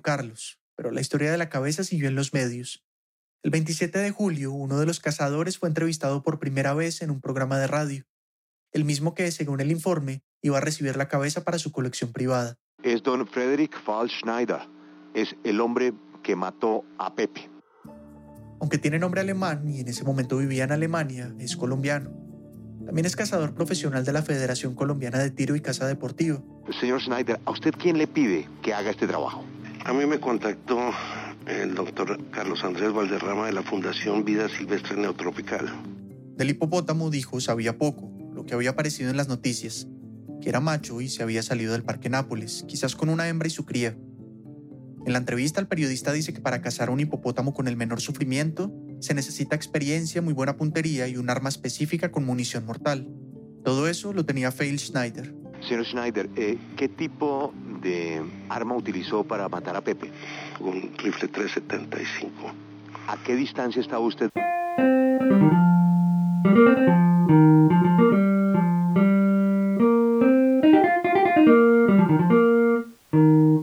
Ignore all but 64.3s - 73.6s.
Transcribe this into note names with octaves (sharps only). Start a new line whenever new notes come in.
F4
C4
C4
G3
D#3
F3
G3
A#3
C4
C4
F3
D#3
F3
F3
A#3
G3
F3
G3
A#3
C4
D#4
G4
F4
F4
G4
F4
D#4
A#3
G3
F3
D#3
F3
A#3
D#3